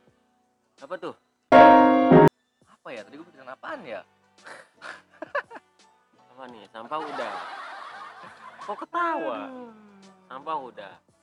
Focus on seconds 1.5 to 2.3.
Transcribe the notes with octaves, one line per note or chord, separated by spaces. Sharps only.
C4 D#4 A#4 C#5 F5
D#3 F#3 C4 D#4 G#4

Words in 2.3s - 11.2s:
Apa ya? Tadi gue bikin apaan ya? Apa nih sampah udah kok ketawa sampah udah